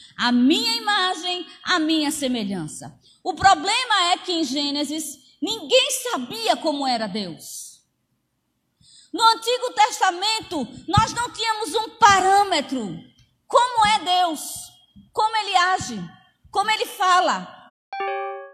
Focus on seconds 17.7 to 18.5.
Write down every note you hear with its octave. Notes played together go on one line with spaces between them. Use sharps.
G5
G4
C#5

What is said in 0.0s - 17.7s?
A minha imagem, a minha semelhança. O problema é que em Gênesis ninguém sabia como era Deus. No Antigo Testamento, nós não tínhamos um parâmetro. Como é Deus? Como ele age? Como ele fala?